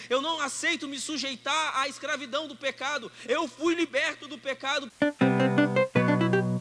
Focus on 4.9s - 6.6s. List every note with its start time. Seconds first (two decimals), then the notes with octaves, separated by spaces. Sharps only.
5.02 D4
5.21 C3 G3 B3 C4
5.40 C4
5.58 D4
5.76 C5
5.95 B2 F#3 B3 B4
6.08 D4
6.21 E4
6.33 G4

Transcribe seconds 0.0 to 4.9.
eu não aceito me sujeitar à escravidão do pecado, eu fui liberto do pecado, o